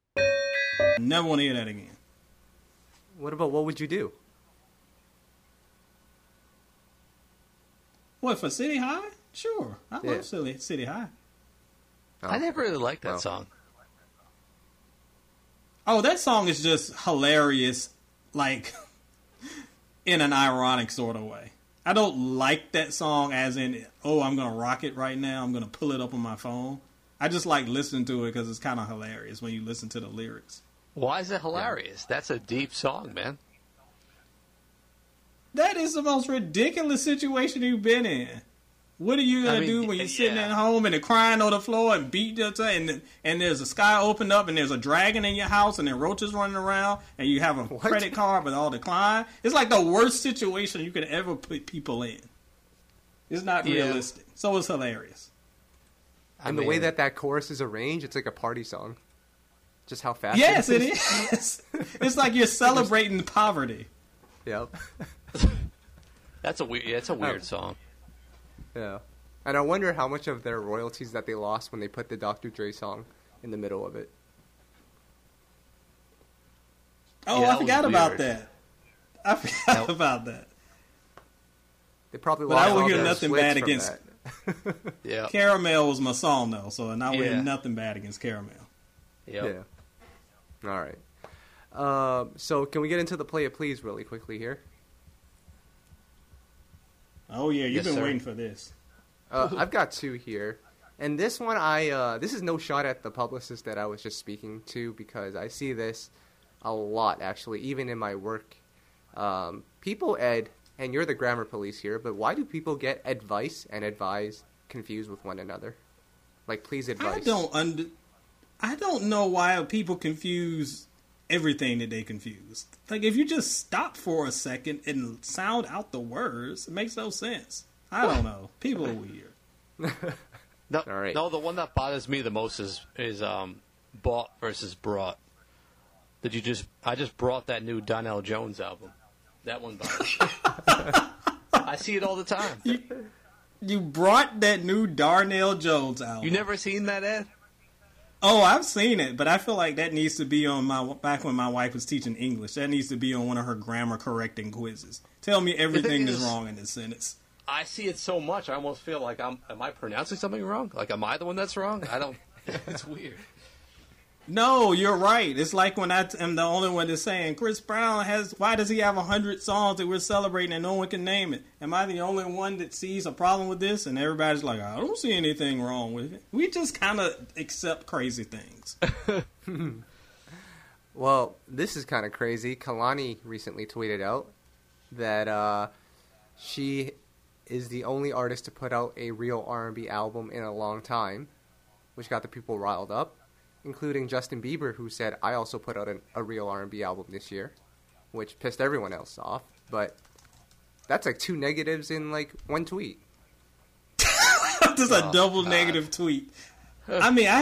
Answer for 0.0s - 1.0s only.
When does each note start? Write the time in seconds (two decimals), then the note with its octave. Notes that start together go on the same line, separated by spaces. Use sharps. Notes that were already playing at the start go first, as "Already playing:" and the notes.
0.17 C#5 G6 A#6 D#7
0.53 G#6 B6 D#7
0.80 D5